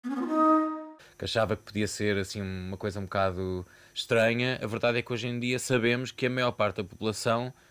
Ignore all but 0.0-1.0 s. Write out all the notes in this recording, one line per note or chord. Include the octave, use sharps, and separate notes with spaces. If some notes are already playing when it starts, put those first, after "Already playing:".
B3
C#4
B3
F4
D#4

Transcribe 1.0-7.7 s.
que achava que podia ser assim uma coisa um bocado estranha, a verdade é que hoje em dia sabemos que a maior parte da população